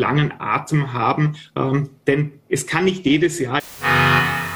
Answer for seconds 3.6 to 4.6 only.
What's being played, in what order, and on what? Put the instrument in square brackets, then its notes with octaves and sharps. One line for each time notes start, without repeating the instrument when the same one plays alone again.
[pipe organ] F#2 C#3 E3 B3 F#4